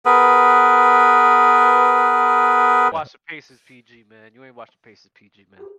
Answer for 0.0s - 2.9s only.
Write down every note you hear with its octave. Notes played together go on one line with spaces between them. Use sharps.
B3 G#4 A#4 B4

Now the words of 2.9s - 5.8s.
watched the Pacers PG, man. You ain't watched the Pacers PG, man.